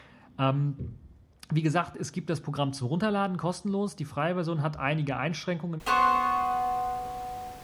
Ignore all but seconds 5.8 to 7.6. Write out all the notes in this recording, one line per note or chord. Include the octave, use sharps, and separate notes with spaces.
B3 C5 F#5 C#6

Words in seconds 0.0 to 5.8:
Ähm, wie gesagt, es gibt das Programm zum Runterladen kostenlos. Die freie Version hat einige Einschränkungen.